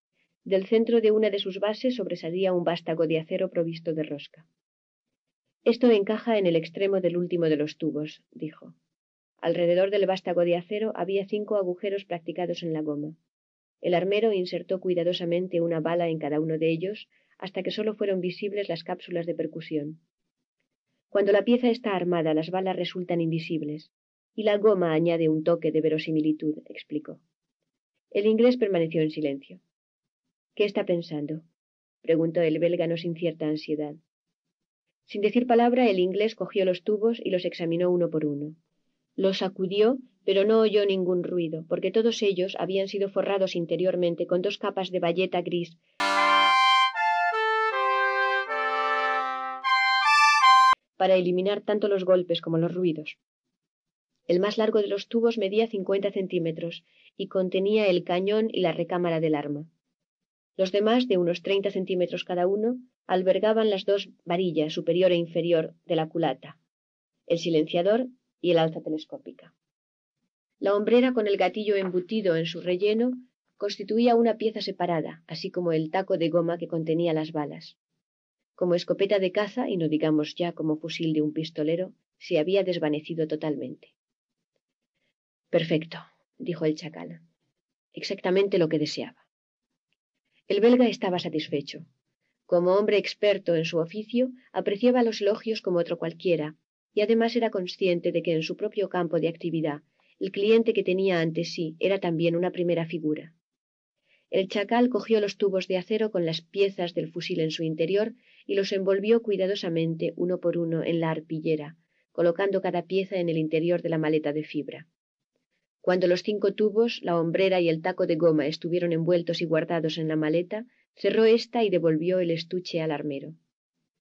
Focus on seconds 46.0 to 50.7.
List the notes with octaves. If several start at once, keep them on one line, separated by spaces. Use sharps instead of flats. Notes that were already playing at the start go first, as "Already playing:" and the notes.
Already playing: G3 D4 F4
G5 C6
F5 A5
A4
G4 C5
C4 G4 A4 D5
G5 C6
A5 D6
G5 C6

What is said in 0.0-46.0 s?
Del centro de una de sus bases sobresalía un vástago de acero provisto de rosca. Esto encaja en el extremo del último de los tubos, dijo. Alrededor del vástago de acero había cinco agujeros practicados en la goma. El armero insertó cuidadosamente una bala en cada uno de ellos, hasta que solo fueron visibles las cápsulas de percusión. Cuando la pieza está armada, las balas resultan invisibles, y la goma añade un toque de verosimilitud, explicó. El inglés permaneció en silencio. ¿Qué está pensando? preguntó el belga no sin cierta ansiedad. Sin decir palabra, el inglés cogió los tubos y los examinó uno por uno. Los sacudió, pero no oyó ningún ruido, porque todos ellos habían sido forrados interiormente con dos capas de bayeta gris